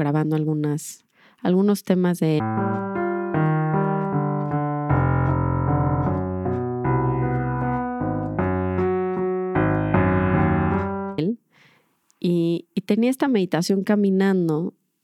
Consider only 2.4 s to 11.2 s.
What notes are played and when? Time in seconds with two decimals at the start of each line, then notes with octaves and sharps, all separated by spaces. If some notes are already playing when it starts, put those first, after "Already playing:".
Already playing: A2
2.57 G3
2.95 F4
3.34 D#3
3.74 G3
4.12 D3
4.51 D3
4.90 F1
5.28 F1
5.68 D3
6.06 F#2
6.45 B2
6.84 C2
7.22 B3
7.62 B3
8.00 G#1
8.39 F#2
8.78 F#3
9.17 F#3
9.55 G#1
9.94 F#2
10.33 D#2
10.72 G3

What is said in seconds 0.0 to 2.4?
grabando algunas, algunos temas de